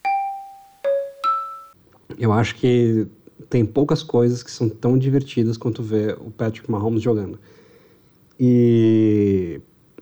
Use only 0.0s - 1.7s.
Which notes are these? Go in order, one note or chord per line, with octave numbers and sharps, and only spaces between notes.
G5
C#5
E6